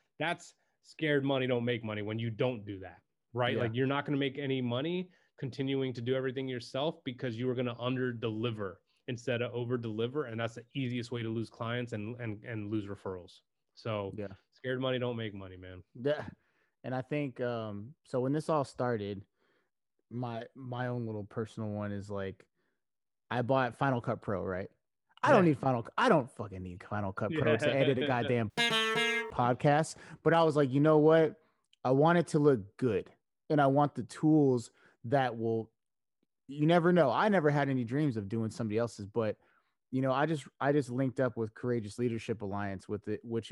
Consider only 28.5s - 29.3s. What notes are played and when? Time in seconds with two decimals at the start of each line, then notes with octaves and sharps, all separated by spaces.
28.58 A#3
28.70 A3
28.95 A#3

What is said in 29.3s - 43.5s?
podcast, but I was like, you know what? I want it to look good and I want the tools that will you never know. I never had any dreams of doing somebody else's, but you know, I just I just linked up with Courageous Leadership Alliance with it, which